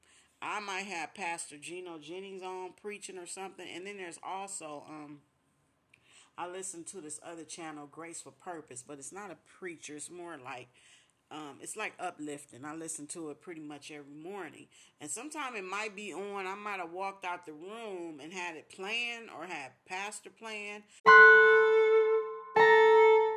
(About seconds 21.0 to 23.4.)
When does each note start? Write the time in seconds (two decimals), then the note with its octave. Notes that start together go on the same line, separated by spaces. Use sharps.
21.06 A4 B5 C6 F#6
22.56 A4 A5 A#5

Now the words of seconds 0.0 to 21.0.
I might have Pastor Gino Jennings on preaching or something, and then there's also um I listen to this other channel, Grace for Purpose, but it's not a preacher. It's more like um, it's like uplifting. I listen to it pretty much every morning. And sometimes it might be on. I might have walked out the room and had it playing or had pastor playing